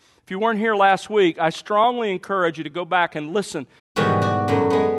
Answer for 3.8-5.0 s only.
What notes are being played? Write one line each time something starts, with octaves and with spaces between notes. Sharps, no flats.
G#2 B2 D#3 E3 G3 F#4
F#4 D5
F#2 A2 F#3
G#3 B3